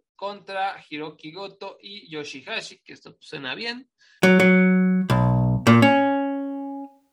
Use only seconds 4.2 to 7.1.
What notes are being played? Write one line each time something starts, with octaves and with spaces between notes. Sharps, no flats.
F#3
F#3
B1
A#2
C#4